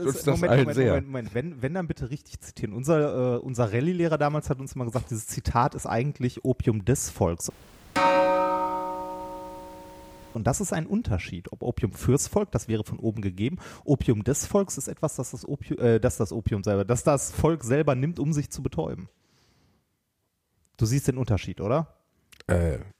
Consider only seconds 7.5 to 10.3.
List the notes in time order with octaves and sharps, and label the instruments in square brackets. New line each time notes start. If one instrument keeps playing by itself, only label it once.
[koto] F#3 D#4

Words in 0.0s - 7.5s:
ist- uns das Moment, allen Moment, sehr. Moment, Moment. Wenn, wenn dann bitte richtig zitieren. Unser, äh, unser Rallye-Lehrer damals hat uns immer gesagt, dieses Zitat ist eigentlich Opium des Volks.